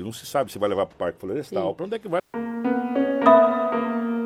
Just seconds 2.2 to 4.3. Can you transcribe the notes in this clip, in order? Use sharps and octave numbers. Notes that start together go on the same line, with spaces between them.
A#3
B3
C#4
A#3
B3 E5 B5 D#6
A#3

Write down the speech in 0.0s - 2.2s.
Não se sabe se vai levar para o Parque Florestal, para onde é que vai